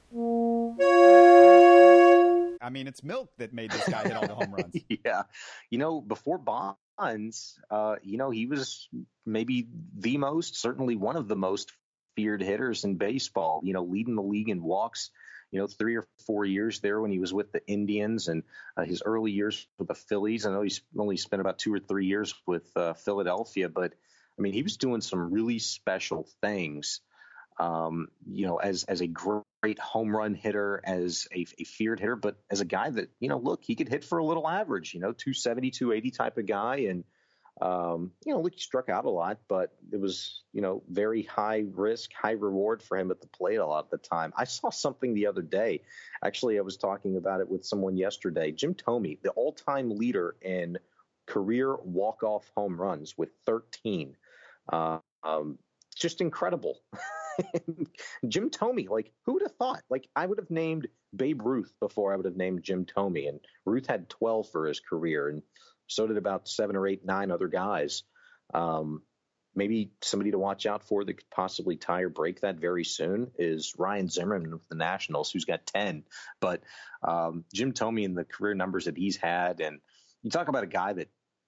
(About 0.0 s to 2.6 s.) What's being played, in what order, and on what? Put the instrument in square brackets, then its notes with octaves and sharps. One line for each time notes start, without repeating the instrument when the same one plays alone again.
[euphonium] A#3
[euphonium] F4 [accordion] C#5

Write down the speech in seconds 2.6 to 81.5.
I mean, it's milk that made this guy hit all the home runs. yeah. You know, before Bonds, uh, you know, he was maybe the most, certainly one of the most feared hitters in baseball, you know, leading the league in walks, you know, three or four years there when he was with the Indians and uh, his early years with the Phillies. I know he's only spent about two or three years with uh, Philadelphia, but I mean, he was doing some really special things um, you know, as as a great home run hitter, as a, a, feared hitter, but as a guy that, you know, look, he could hit for a little average, you know, 270, 280 type of guy. And, um, you know, look, he struck out a lot, but it was, you know, very high risk, high reward for him at the plate a lot of the time. I saw something the other day. Actually, I was talking about it with someone yesterday. Jim Thome, the all time leader in career walk off home runs with 13. Uh, um, just incredible. Jim Thome, like who would have thought? Like I would have named Babe Ruth before I would have named Jim Thome, and Ruth had 12 for his career, and so did about seven or eight, nine other guys. Um, maybe somebody to watch out for that could possibly tie or break that very soon is Ryan Zimmerman with the Nationals, who's got 10. But um, Jim Thome and the career numbers that he's had, and you talk about a guy that